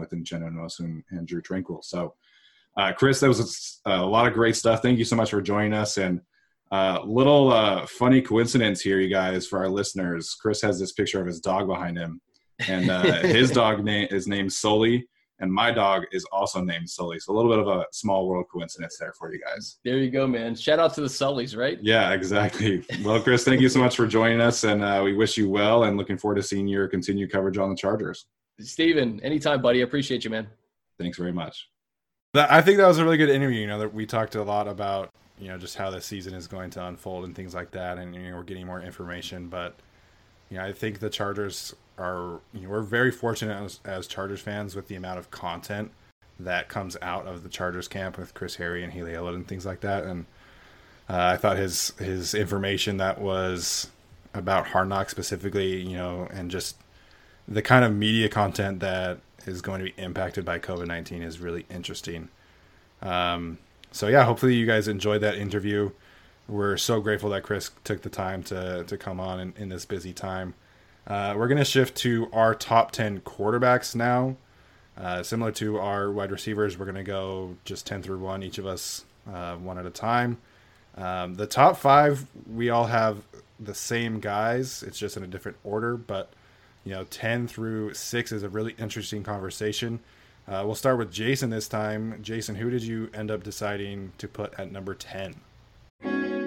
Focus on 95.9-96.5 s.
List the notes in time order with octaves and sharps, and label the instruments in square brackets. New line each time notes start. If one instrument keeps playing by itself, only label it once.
[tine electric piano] G#3 B3 D#4 F#4 C#5 [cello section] C#4